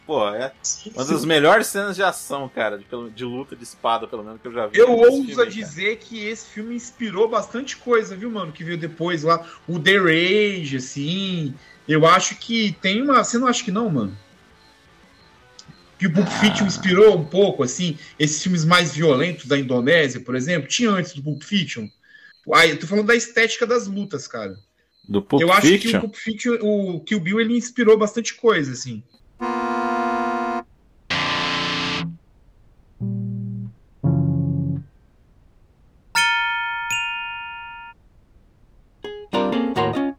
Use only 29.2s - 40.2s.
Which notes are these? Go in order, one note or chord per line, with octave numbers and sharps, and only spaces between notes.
A#3 B3 F4
F2 D3
A#2 G3
F#2 C#3 E3 F3 C#4
A#5 F6 A6 C#7 D#7 G7
D#7 F7
G#4
G3 C4 D4 F4 A#4 D5
A#3 C4 C#4 G#4 A4
D#2 A2 F#4 A#4 C#5 C6
C#4 F4 D#5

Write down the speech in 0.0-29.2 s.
Pô, é Sim, uma sim. das melhores cenas de ação, cara, de, de luta de espada, pelo menos, que eu já vi. Eu ouso filme, a cara. dizer que esse filme inspirou bastante coisa, viu, mano? Que veio depois lá. O The Rage, assim. Eu acho que tem uma. Você não acha que não, mano? Que o Pulp Fiction Ah. inspirou um pouco, assim, esses filmes mais violentos da Indonésia, por exemplo, tinha antes do Pulp Fiction. Aí, eu tô falando da estética das lutas, cara. Do Pulp eu acho que Fiction? o Pulp Fiction, o Kill Bill, ele inspirou bastante coisa, assim.